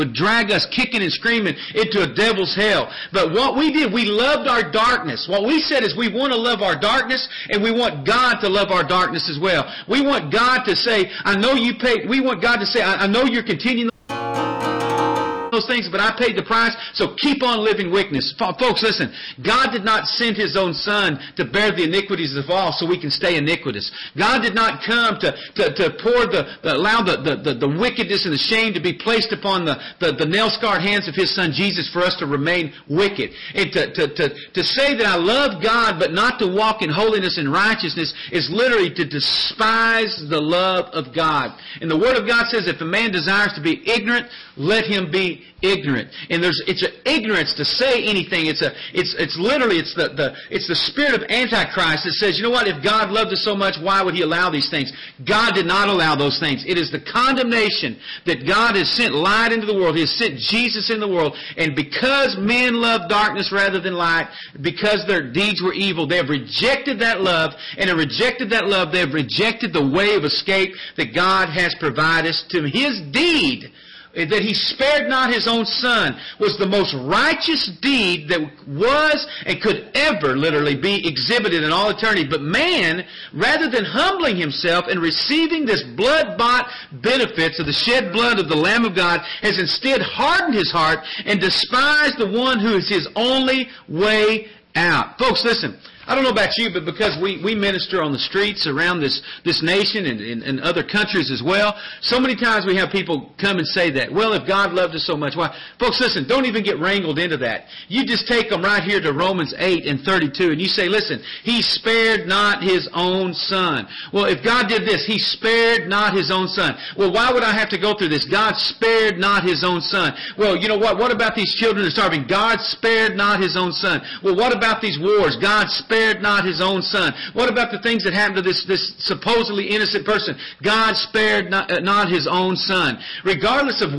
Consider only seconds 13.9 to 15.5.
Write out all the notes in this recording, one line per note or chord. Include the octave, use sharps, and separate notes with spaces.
A#2 C#4 F4
F3 C4 D#4
A#2 C4 D#4
A#3 C#4
F3
C4 D#4
F#2 C4 D#4